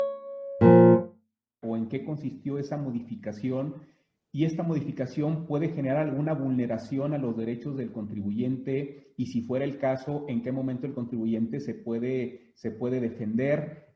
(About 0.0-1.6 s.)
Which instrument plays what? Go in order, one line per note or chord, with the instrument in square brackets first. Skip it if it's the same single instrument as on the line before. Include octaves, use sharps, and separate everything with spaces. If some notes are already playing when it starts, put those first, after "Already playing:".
Already playing: [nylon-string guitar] C#5
A#2 F3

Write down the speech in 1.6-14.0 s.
o en qué consistió esa modificación? ¿Y esta modificación puede generar alguna vulneración a los derechos del contribuyente? Y si fuera el caso, ¿en qué momento el contribuyente se puede, se puede defender?